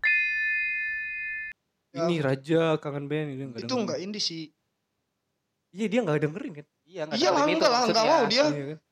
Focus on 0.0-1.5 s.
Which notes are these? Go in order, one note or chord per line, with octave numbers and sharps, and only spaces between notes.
A6 C7 D#7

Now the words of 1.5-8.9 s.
Ya, Ini Raja kangen band ini enggak itu enggak indie sih Iya dia enggak dengerin kan? Iya, nggak iya dengerin enggak lah enggak mau dia Iya kan?